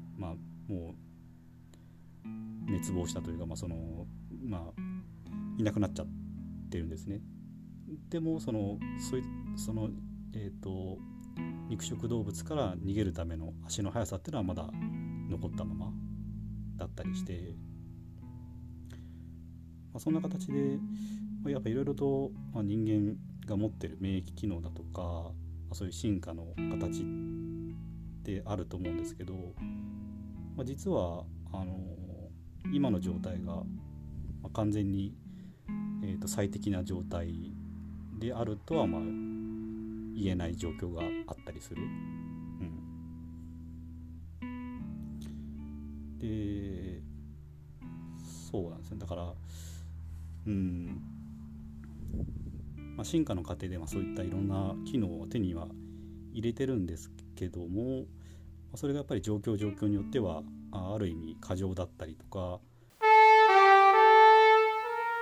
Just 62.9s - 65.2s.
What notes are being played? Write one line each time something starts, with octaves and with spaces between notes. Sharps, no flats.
A4
G4
A4
A#4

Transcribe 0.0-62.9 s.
まあ、もう滅亡したというか、まあそのまあ、いなくなっちゃってるんですね。でもそのそいその、えーと、肉食動物から逃げるための足の速さっていうのはまだ残ったままだったりして、まあ、そんな形でやっぱいろいろと、まあ、人間が持ってる免疫機能だとかそういう進化の形ってあると思うんですけど、まあ、実はあの今の状態が、まあ、完全に、えーと、最適な状態であるとはまあ言えない状況があったりする。うん、でそうなんですね。だからうんまあ、進化の過程でまそういったいろんな機能を手には入れてるんですけどもそれがやっぱり状況状況によってはある意味過剰だったりとか